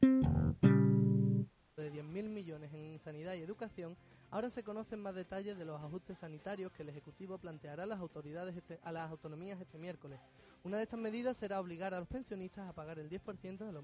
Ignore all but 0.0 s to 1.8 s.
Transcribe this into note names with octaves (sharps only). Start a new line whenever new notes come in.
C4
F1 D#2
A#2 C#3 G3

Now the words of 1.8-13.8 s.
de 10.000 millones en sanidad y educación, ahora se conocen más detalles de los ajustes sanitarios que el Ejecutivo planteará a las autoridades este- a las autonomías este miércoles. Una de estas medidas será obligar a los pensionistas a pagar el 10% de los